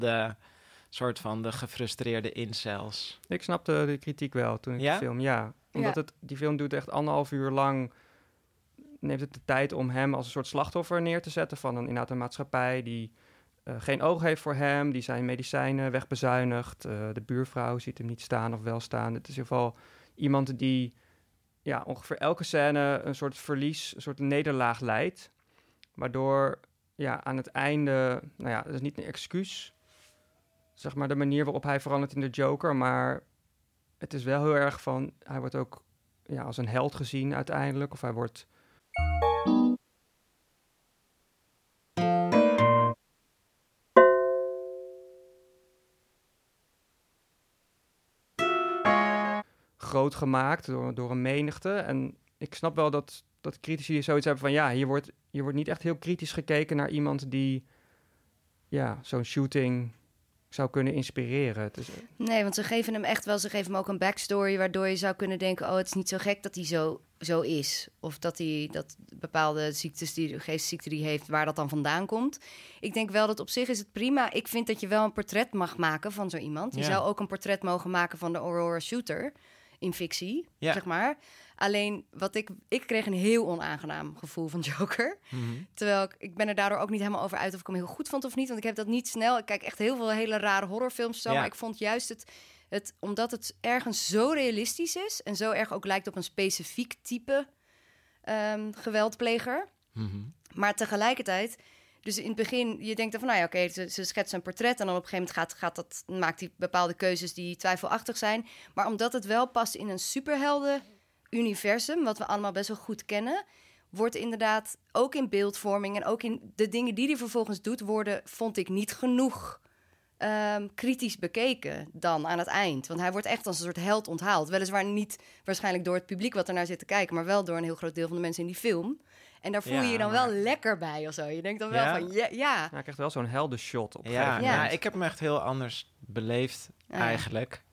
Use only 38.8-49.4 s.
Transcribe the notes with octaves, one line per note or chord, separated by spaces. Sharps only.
D#2 F5 C#7
A#4 D5 G#5 A5 C#6
G3 A3 B3 D#4
F3 A4 F5
A3 A#3 D#4 B4 D5
A#2 C6
F#4 C5 E5
F4 F#4 E5
G#3 F4 C#5 D#5 C#6